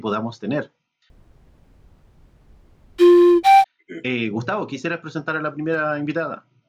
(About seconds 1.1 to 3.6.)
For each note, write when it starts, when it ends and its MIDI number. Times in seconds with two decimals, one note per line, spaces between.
2.99 3.37 65
3.44 3.59 79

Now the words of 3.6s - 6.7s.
Eh, Gustavo, ¿quisieras presentar a la primera invitada?